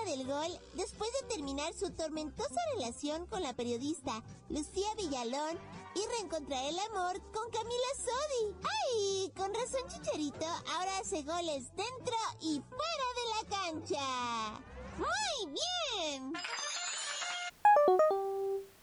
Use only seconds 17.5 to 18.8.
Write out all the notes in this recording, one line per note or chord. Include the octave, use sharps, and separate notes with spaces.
G#5
D5
F#4
D#5
G4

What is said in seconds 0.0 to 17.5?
del gol después de terminar su tormentosa relación con la periodista Lucía Villalón y reencontrar el amor con Camila Sodi. ¡Ay! Con razón Chicharito ahora hace goles dentro y fuera de la cancha. ¡Muy bien!